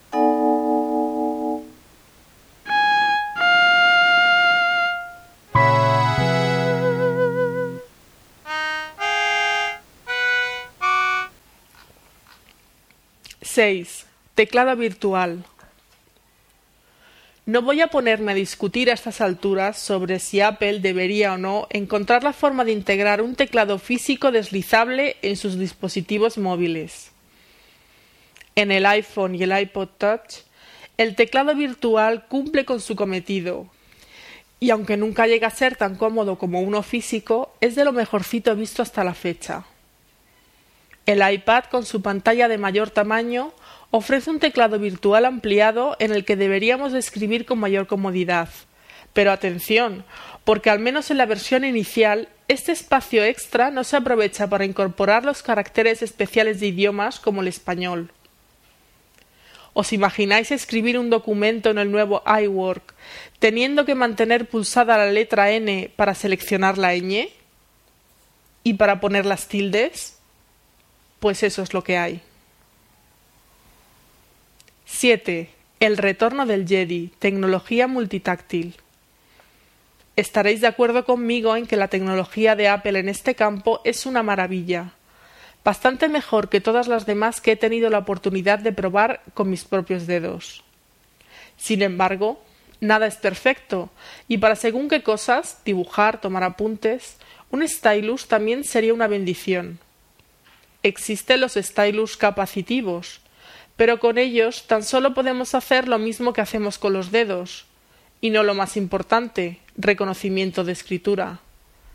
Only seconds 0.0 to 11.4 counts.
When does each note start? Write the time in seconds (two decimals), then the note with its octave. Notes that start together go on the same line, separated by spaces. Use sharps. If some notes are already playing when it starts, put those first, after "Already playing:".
0.12 B3 D#4 A4 D5 F#5 G#5
2.68 G#5
3.40 F5
5.55 A#2 C#3 G#4 C#5 E5 F#5 B5
6.18 C3 F3 B4
8.48 D#4
9.00 G#4 F5 G5
10.08 B4 F#5
10.82 F#4 D6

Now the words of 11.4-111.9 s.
6. Teclado virtual. No voy a ponerme a discutir a estas alturas sobre si Apple debería o no encontrar la forma de integrar un teclado físico deslizable en sus dispositivos móviles. En el iPhone y el iPod Touch el teclado virtual cumple con su cometido, y aunque nunca llega a ser tan cómodo como uno físico, es de lo mejorcito visto hasta la fecha. El iPad, con su pantalla de mayor tamaño, ofrece un teclado virtual ampliado en el que deberíamos escribir con mayor comodidad. Pero atención, porque al menos en la versión inicial, este espacio extra no se aprovecha para incorporar los caracteres especiales de idiomas como el español. ¿Os imagináis escribir un documento en el nuevo iWork teniendo que mantener pulsada la letra N para seleccionar la ñ? ¿Y para poner las tildes? Pues eso es lo que hay. 7. El retorno del Jedi, tecnología multitáctil. Estaréis de acuerdo conmigo en que la tecnología de Apple en este campo es una maravilla, bastante mejor que todas las demás que he tenido la oportunidad de probar con mis propios dedos. Sin embargo, nada es perfecto, y para según qué cosas, dibujar, tomar apuntes, un stylus también sería una bendición. Existen los stylus capacitivos, pero con ellos tan solo podemos hacer lo mismo que hacemos con los dedos, y no lo más importante, reconocimiento de escritura.